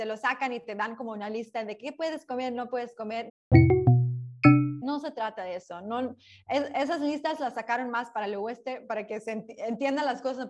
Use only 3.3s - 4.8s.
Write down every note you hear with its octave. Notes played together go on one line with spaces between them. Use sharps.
F2 A2 C3 E4 C#7
F#4
B2
C3 D4 E6 C#7 D#7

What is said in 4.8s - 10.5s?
no se trata de eso, no, esas listas las sacaron más para el oeste, para que se entiendan las cosas un